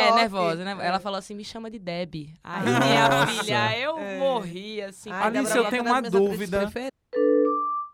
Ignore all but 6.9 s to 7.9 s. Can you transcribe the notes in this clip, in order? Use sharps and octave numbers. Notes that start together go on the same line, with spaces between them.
D4 A4 B4
D6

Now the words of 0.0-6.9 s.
é, nervosa, né? É. Ela falou assim, me chama de Deb. Aí, minha filha, eu É. morri, assim. Alice, eu tenho é uma dúvida